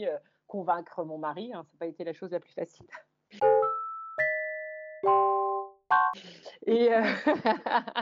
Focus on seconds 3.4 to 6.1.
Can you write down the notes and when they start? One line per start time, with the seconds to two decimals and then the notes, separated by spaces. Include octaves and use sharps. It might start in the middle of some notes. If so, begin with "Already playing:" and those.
3.41 A4 C5 G#5
3.62 E6
4.18 D#5 A6 B6
5.03 G4 D5 G5 C6
5.91 F#5 A5 C6 C#6 F#6 G6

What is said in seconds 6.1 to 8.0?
Et euh,